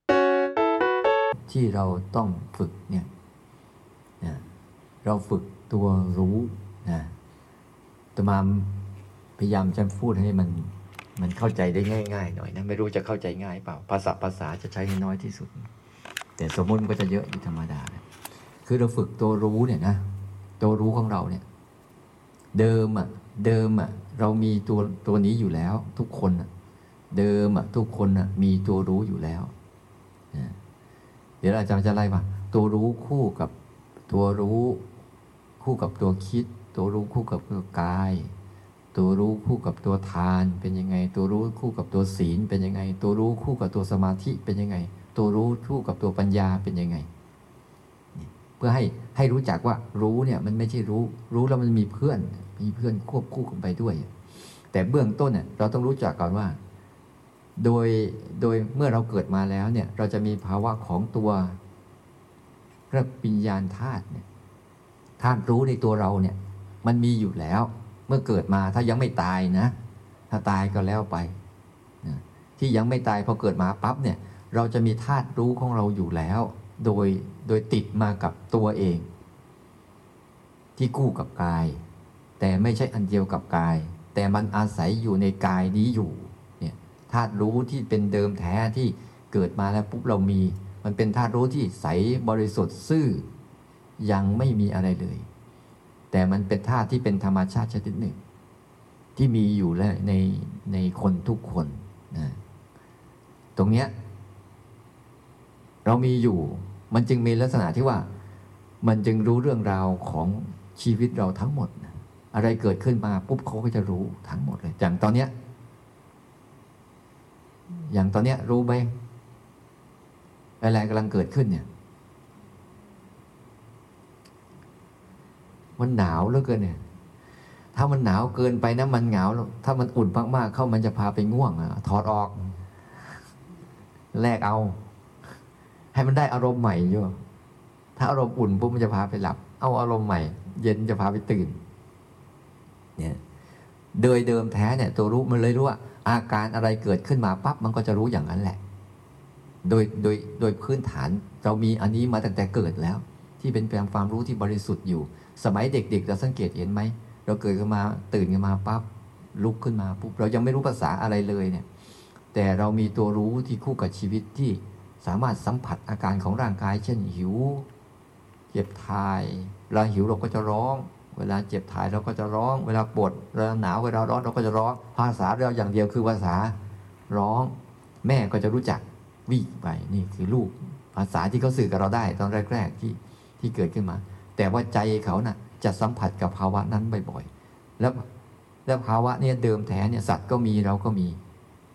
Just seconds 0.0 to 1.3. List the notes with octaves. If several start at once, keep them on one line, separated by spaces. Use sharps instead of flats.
C#4 F#4
E4 A4
F#4 B4
A4 C#5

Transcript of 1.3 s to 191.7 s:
ที่เราต้องฝึกเนี่ยนะเราฝึกตัวรู้นะตมาพยายามจะพูดให้มันมันเข้าใจได้ง่ายๆหน่อยนะไม่รู้จะเข้าใจง่ายเปล่า ภาษาภาษาจะใช้ให้น้อยที่สุดแต่สมมติมันก็จะเยอะอยู่ธรรมดานะคือเราฝึกตัวรู้เนี่ยนะตัวรู้ของเราเนี่ยเดิมอะเดิมอะเรามีตัวตัวนี้อยู่แล้ว ทุกคนอะเดิมอะทุกคนอะมีตัวรู้อยู่แล้วเดี๋ยวอาจารย์จะไล่มาตัวรู้คู่กับตัวรู้คู่กับตัวคิดตัวรู้คู่กับตัวกายตัวรู้คู่กับตัวทานเป็นยังไง ตัวรู้คู่กับตัวศีลเป็นยังไง ตัวรู้คู่กับตัวสมาธิเป็นยังไงตัวรู้คู่กับตัวปัญญาเป็นยังไงเพื่อให้ให้รู้จักว่ารู้เนี่ยมันไม่ใช่รู้รู้แล้วมันมีเพื่อนมีเพื่อนควบคู่กันไปด้วยแต่เบื้องต้นเนี่ยเราต้องรู้จักก่อนว่าโดยโดยเมื่อเราเกิดมาแล้วเนี่ยเราจะมีภาวะของตัวรียกปิญญาณธาตุเนี่ยธาตุรู้ในตัวเราเนี่ยมันมีอยู่แล้วเมื่อเกิดมาถ้ายังไม่ตายนะถ้าตายก็แล้วไปที่ยังไม่ตายพอเกิดมาปั๊บเนี่ยเราจะมีธาตุรู้ของเราอยู่แล้วโดยโดยติดมากับตัวเองที่กู้กับกายแต่ไม่ใช่อันเดียวกับกายแต่มันอาศัยอยู่ในกายนี้อยู่เนี่ยธาตุรู้ที่เป็นเดิมแท้ที่เกิดมาแล้วปุ๊บเรามีมันเป็นธาตุรู้ที่ใสบริสุทธิ์ซื่อยังไม่มีอะไรเลยแต่มันเป็นธาตุที่เป็นธรรมชาติชนิดหนึ่งที่มีอยู่แล้วในในคนทุกคนนะตรงเนี้ยเรามีอยู่มันจึงมีลักษณะที่ว่ามันจึงรู้เรื่องราวของชีวิตเราทั้งหมดนะอะไรเกิดขึ้นมาปุ๊บเขาก็จะรู้ทั้งหมดเลย อย่างตอนเนี้ยอย่างตอนเนี้ยรู้ไหมอะไรกำลังเกิดขึ้นเนี่ยมันหนาวเหลือเกินเนี่ยถ้ามันหนาวเกินไปนะมันเหงาถ้ามันอุ่นมากๆ เข้ามันจะพาไปง่วงอะถอดออกแลกเอาให้มันได้อารมณ์ใหม่อยู่ถ้าอารมณ์อุ่นปุ๊บมันจะพาไปหลับ เอาอารมณ์ใหม่เย็นจะพาไปตื่นเนี่ยโดยเดิมแท้เนี่ย ตัวรู้มันเลยรู้ว่าอาการอะไรเกิดขึ้นมาปั๊บมันก็จะรู้อย่างนั้นแหละโดยโดยโดยพื้นฐานเรามีอันนี้มาตั้งแต่เกิดแล้วที่เป็นความรู้ที่บริสุทธิ์อยู่สมัยเด็ก ๆ เราสังเกตเห็นไหมเราเกิดขึ้นมาตื่นขึ้นมาปั๊บลุกขึ้นมาปุ๊บเรายังไม่รู้ภาษาอะไรเลยเนี่ยแต่เรามีตัวรู้ที่คู่กับชีวิตที่สามารถสัมผัสอาการของร่างกาย เช่นหิวเจ็บถ่ายเวลาหิวเราก็จะร้องเวลาเจ็บถ่ายเราก็จะร้อง เวลาปวดเวลาหนาวเวลาร้อนเราก็จะร้อง ภาษาเราอย่างเดียวคือภาษาร้องแม่ก็จะรู้จักวิ่งไปนี่คือลูกภาษาที่เขาสื่อกับเราได้ ตอนแรก ๆที่ที่เกิดขึ้นมาแต่ว่าใจเขานะ่ะจะสัมผัสกับภาวะนั้นบ่อยๆแล้วแล้วภาวะเนี่ยเดิมแท้เนี่ยสัตว์ก็มีเราก็มี